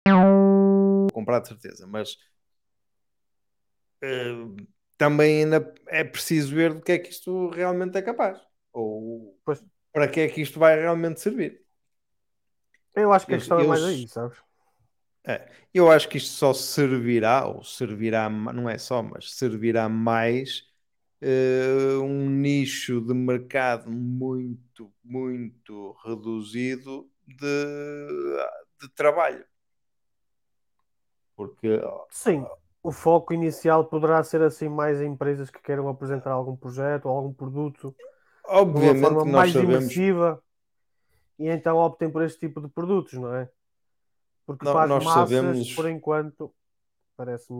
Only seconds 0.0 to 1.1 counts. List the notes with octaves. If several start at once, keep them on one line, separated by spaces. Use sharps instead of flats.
G3
F#3
G3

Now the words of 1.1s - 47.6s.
comprar de certeza, mas uh, também ainda é preciso ver do que é que isto realmente é capaz. Ou pois. para que é que isto vai realmente servir. Eu acho que a questão é mais aí, sabes? É, eu acho que isto só servirá, ou servirá, não é só, mas servirá mais uh, um nicho de mercado muito, muito reduzido de, de trabalho. Porque. Sim, o foco inicial poderá ser assim mais em empresas que queiram apresentar algum projeto ou algum produto Obviamente, de uma forma mais sabemos... imersiva e então optem por este tipo de produtos, não é? Porque não, faz nós massas, sabemos... por enquanto, parece-me